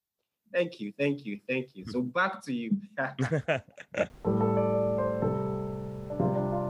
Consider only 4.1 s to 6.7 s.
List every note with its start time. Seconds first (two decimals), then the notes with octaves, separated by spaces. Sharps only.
4.25 A2 G3 A4
4.41 A4
4.57 D5
4.73 D5
4.98 C5
5.22 C3 G3 A4
6.10 D4
6.19 C3 G3 F4
6.36 D4
6.52 F4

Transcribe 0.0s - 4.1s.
Thank you, thank you, thank you. So back to you.